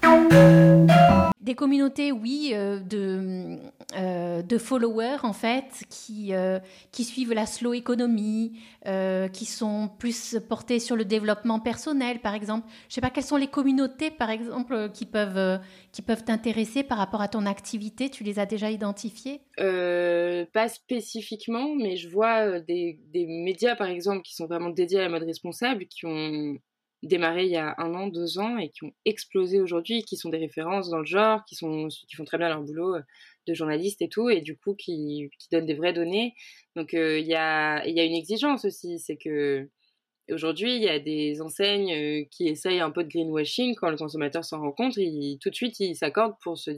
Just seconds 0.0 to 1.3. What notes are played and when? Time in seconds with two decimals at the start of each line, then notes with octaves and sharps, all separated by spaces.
0.03 B3 E4
0.31 E3 C#5
0.89 F#3 E5 F5
1.09 F1 G3 E4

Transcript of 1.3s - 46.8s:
Des communautés, oui, euh, de, euh, de followers en fait, qui euh, qui suivent la slow économie, qui sont plus portés sur le développement personnel, par exemple. Je sais pas quelles sont les communautés, par exemple, qui peuvent qui peuvent t'intéresser par rapport à ton activité. Tu les as déjà identifiées? Pas spécifiquement, mais je vois des des médias, par exemple, qui sont vraiment dédiés à la mode responsable, qui ont démarré il y a un an, deux ans et qui ont explosé aujourd'hui, qui sont des références dans le genre, qui sont qui font très bien leur boulot euh, de journaliste et tout, et du coup qui, qui donnent des vraies données. Donc euh, il y a il y a une exigence aussi, c'est que Aujourd'hui, il y a des enseignes euh, qui essayent un peu de greenwashing. Quand le consommateur s'en rend compte, il, tout de suite, il s'accorde pour